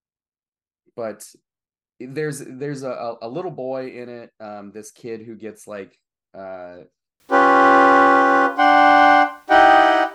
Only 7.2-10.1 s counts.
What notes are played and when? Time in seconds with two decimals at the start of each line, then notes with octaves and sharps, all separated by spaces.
7.31 C#4 F4 G4 B4
8.58 D4 F#5 G5 C6
9.50 D#4 E4 G4 D#5 F#5 G5